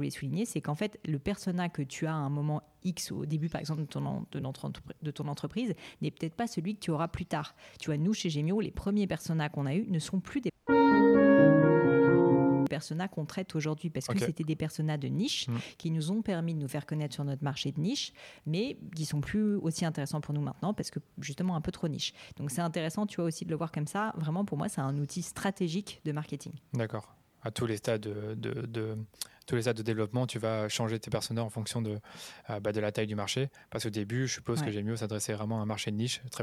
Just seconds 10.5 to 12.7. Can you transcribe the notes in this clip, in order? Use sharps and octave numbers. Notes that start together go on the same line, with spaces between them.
C#4 A#4
G#3
C#4 C#5
D#3
F3 A#4
C#3
F3
C#3